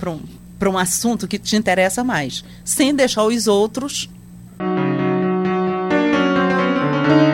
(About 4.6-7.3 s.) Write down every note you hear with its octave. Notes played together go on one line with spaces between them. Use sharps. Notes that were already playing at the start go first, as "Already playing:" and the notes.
Already playing: F#3 D#4
C#3
F#3
F#3
F#3
F#3
A#3 D4
F#3 C#4
F#3 C4
C4
B3 C#4
C4
D3
C#4
D3
D#4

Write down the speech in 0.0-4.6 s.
pra um, pra um assunto que te interessa mais, sem deixar os outros